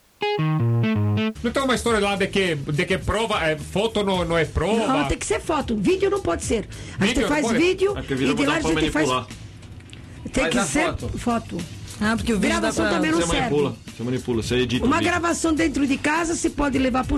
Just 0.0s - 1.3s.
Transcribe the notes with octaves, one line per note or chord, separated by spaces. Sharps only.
G#4
D#3
A#2
A3
G#2
A3